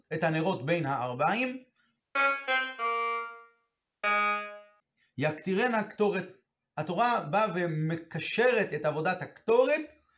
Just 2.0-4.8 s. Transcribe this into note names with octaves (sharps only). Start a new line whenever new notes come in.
C#4
C4
A#3
G#3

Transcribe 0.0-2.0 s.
את הנרות בין הארבעים,